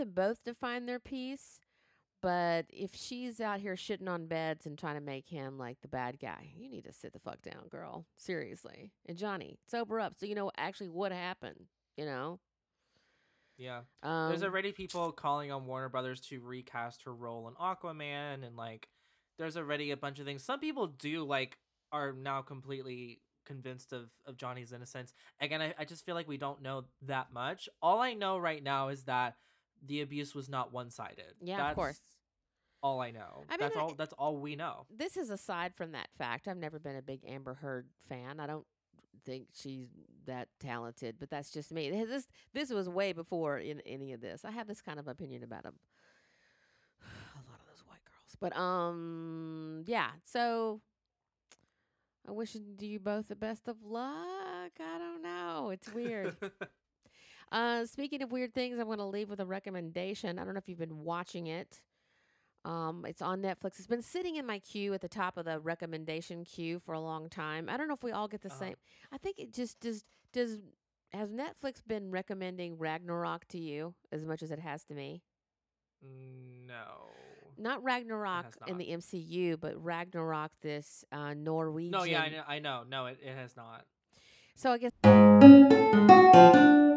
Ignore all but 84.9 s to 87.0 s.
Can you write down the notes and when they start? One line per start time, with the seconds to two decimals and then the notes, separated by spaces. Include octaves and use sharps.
85.04 G#2
85.41 C#4
85.70 A4
85.93 G#3
86.09 F#4
86.33 F3
86.53 D4